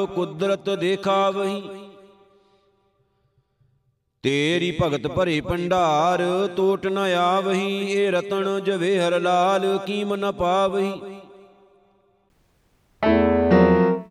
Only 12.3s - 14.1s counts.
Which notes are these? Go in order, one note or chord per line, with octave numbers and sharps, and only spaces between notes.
E2 A3 E4
F3 F#3 C4 A#4